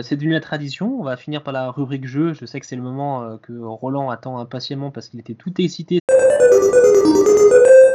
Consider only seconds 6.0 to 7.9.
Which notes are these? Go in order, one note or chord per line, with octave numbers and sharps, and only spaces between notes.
C5
C5
D5
B4
G4
G4
B4
G#4
G4
D#4
G4
G#4
G#4
B4
C5